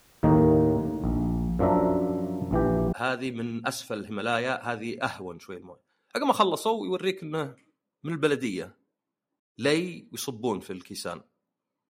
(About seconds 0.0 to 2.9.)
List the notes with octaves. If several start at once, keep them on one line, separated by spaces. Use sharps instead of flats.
D#2 A2 D#3 A#3 D#4
A#1
F#2 F3 F#3 D4 E5 A#5
A#1 E3 G4